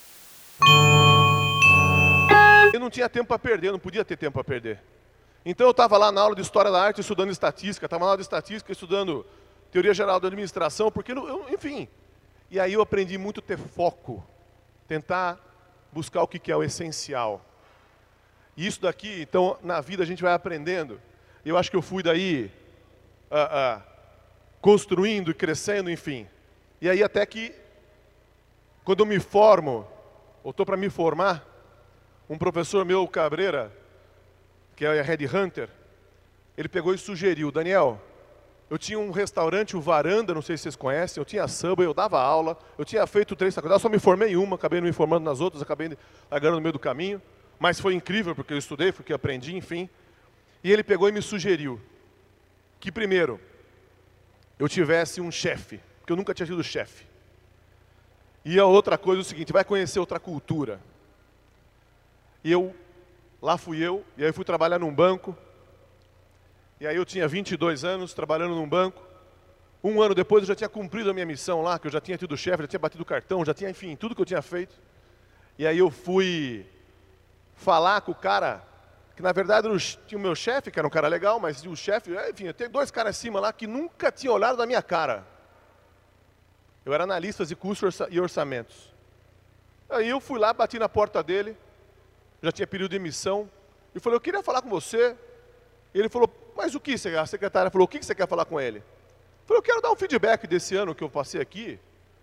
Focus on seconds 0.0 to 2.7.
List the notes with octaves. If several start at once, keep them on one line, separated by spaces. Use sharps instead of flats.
G#1 D3 C#6 G7
F#2 D3 E7
G#4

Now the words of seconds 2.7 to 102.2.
eu não tinha tempo para perder, não podia ter tempo para perder. Então eu estava lá na aula de História da Arte estudando estatística, estava na aula de estatística estudando Teoria Geral da Administração, porque, eu, enfim. E aí eu aprendi muito a ter foco, tentar buscar o que é o essencial. E isso daqui, então, na vida a gente vai aprendendo. Eu acho que eu fui daí uh, uh, construindo e crescendo, enfim. E aí até que, quando eu me formo, ou estou para me formar, um professor meu, Cabreira, que é Red Hunter, ele pegou e sugeriu, Daniel, eu tinha um restaurante, o Varanda, não sei se vocês conhecem, eu tinha samba, eu dava aula, eu tinha feito três faculdades, só me formei em uma, acabei não me formando nas outras, acabei largando no meio do caminho, mas foi incrível porque eu estudei, porque aprendi, enfim. E ele pegou e me sugeriu que primeiro eu tivesse um chefe, porque eu nunca tinha tido chefe. E a outra coisa é o seguinte, vai conhecer outra cultura. E eu, lá fui eu, e aí fui trabalhar num banco, e aí eu tinha 22 anos, trabalhando num banco. Um ano depois eu já tinha cumprido a minha missão lá, que eu já tinha tido chefe, já tinha batido cartão, já tinha, enfim, tudo que eu tinha feito. E aí eu fui falar com o cara, que na verdade tinha o meu chefe, que era um cara legal, mas o chefe, é, enfim, eu tenho dois caras acima lá que nunca tinham olhado na minha cara. Eu era analista de custos e orçamentos. Aí eu fui lá, bati na porta dele, já tinha período de missão, e falei, eu queria falar com você. Ele falou, mas o que? A secretária falou, o que você quer falar com ele? Eu falei, eu quero dar um feedback desse ano que eu passei aqui,